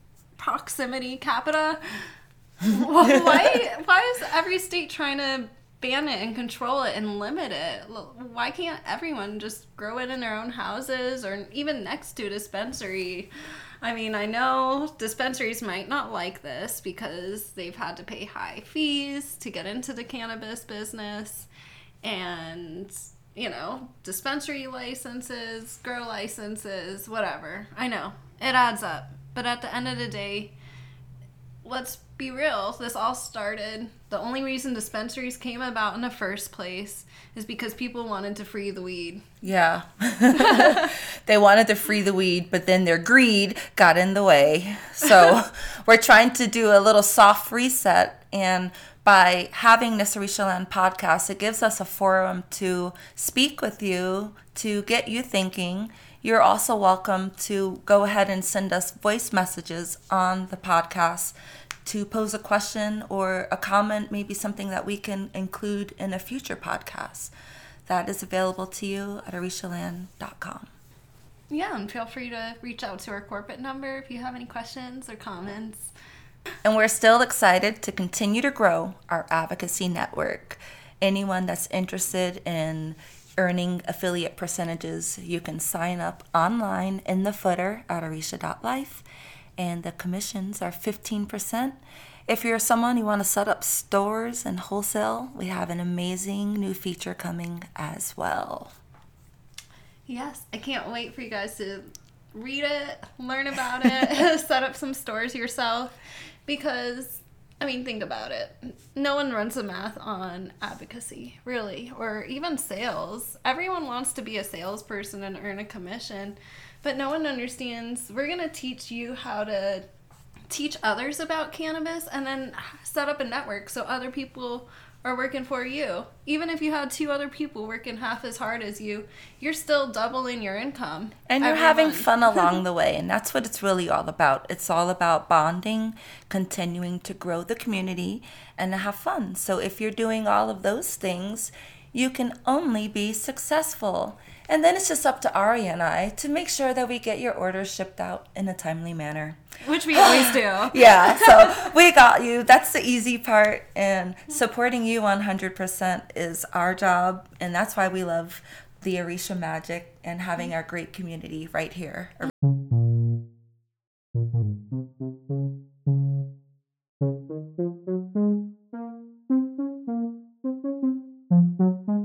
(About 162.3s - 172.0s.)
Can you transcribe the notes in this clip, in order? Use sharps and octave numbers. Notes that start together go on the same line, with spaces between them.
C#3
A#2
A#2
A#2
G#2
C3
C3
C#3
C#3
C#3
D#3
F3
F#3
G#3
A#3
C4
C#4
A#3
C4
C#4
C4
F3
F#3
G#3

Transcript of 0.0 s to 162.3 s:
proximity capita, why, why is every state trying to ban it and control it and limit it? Why can't everyone just grow it in their own houses or even next to a dispensary? I mean, I know dispensaries might not like this because they've had to pay high fees to get into the cannabis business and, you know, dispensary licenses, grow licenses, whatever. I know. It adds up. But at the end of the day, let's be real. This all started. The only reason dispensaries came about in the first place is because people wanted to free the weed. Yeah. they wanted to free the weed, but then their greed got in the way. So we're trying to do a little soft reset. And by having this Arisha Land podcast, it gives us a forum to speak with you, to get you thinking. You're also welcome to go ahead and send us voice messages on the podcast to pose a question or a comment, maybe something that we can include in a future podcast. That is available to you at arishaland.com. Yeah, and feel free to reach out to our corporate number if you have any questions or comments. And we're still excited to continue to grow our advocacy network. Anyone that's interested in earning affiliate percentages, you can sign up online in the footer at arisha.life, and the commissions are 15%. If you're someone you want to set up stores and wholesale, we have an amazing new feature coming as well. Yes, I can't wait for you guys to read it, learn about it, set up some stores yourself because I mean, think about it. No one runs the math on advocacy, really, or even sales. Everyone wants to be a salesperson and earn a commission, but no one understands. We're going to teach you how to teach others about cannabis and then set up a network so other people are working for you. Even if you had two other people working half as hard as you, you're still doubling your income. And you're having month. fun along the way. And that's what it's really all about. It's all about bonding, continuing to grow the community, and to have fun. So if you're doing all of those things, you can only be successful. And then it's just up to Ari and I to make sure that we get your orders shipped out in a timely manner. Which we always do. Yeah, so we got you. That's the easy part. And supporting you 100% is our job. And that's why we love the Arisha Magic and having our great community right here, mm-hmm.